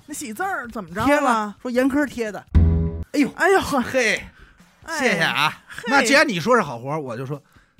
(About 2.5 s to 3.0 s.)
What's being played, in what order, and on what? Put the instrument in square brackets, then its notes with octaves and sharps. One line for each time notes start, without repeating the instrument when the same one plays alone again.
[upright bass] E2